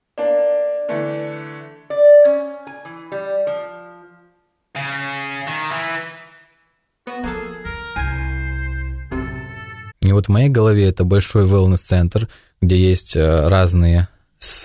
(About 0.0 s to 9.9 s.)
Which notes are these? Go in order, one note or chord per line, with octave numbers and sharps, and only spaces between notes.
A#3 D4 D5
D3 E3 A3
D5
C#4
G#5
E3
G3
F3
C#3
D#3
E3
B3 F#4
F3 A#3 G#4 A4
D#2 A#4
C2 C5 G#5
B1 F#2 A2 C3 A4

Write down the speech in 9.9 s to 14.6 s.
И вот в моей голове это большой wellness-центр, где есть э, разные,